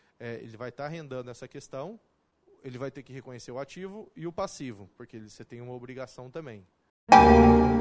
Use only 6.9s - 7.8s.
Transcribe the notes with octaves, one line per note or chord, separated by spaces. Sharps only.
D2 C3 G3 A#3 G4 G#5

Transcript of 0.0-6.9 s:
é, ele vai estar tá arrendando essa questão, ele vai ter que reconhecer o ativo e o passivo, porque ele, você tem uma obrigação também.